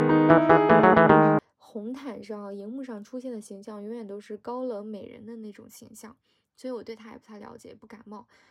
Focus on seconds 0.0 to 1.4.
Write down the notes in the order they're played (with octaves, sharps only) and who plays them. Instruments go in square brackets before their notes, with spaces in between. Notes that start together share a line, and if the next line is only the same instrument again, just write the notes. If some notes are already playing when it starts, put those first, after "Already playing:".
Already playing: [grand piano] D#3 G#3 B3 B4
D#4
[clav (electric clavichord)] E3 [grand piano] E4
[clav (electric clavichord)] E3 [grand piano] G#4
[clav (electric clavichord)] E3 [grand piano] A3
[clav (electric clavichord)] F#3
[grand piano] A3
[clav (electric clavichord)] E3
[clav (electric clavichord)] D#3 [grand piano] G#3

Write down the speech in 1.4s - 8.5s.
红毯上、荧幕上出现的形象永远都是高冷美人的那种形象，所以我对她也不太了解，不感冒。